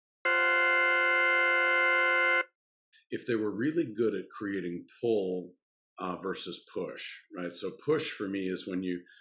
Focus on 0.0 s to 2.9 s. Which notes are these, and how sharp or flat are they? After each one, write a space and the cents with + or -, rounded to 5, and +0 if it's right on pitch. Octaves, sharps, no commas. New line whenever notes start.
F4 +0 C5 +0 F#5 +10